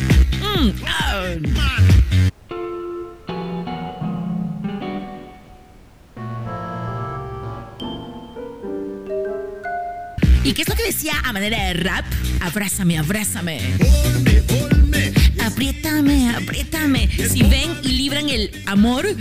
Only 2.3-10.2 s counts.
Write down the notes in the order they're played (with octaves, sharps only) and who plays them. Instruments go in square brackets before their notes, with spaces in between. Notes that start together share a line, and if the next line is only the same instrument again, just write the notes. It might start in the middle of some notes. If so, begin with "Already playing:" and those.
[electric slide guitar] F4 A4
F3 F#4 G4 A4 B4 G#5
E2 F#3 B3 A#4 F#5 G#5
D#3 F3 G#3
G3 G#3
B3 D4 F#4
[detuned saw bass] A#2 [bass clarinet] A3 [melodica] F#4
[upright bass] G#2 [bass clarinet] F3 [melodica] A#3 E4 A4
[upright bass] C2 A2 [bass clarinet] G4
[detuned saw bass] A#2 [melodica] C#4 E4
[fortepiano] E2 A#2 A5 [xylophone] G7
[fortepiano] A#4 B4
G3 D4
[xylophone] G4 D#5
[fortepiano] G#3 E5 [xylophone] G6
[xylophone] F5 F#6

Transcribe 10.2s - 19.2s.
¿Y qué es lo que decía a manera de rap? Abrázame, abrázame. Apriétame, apriétame. Si ven y libran el amor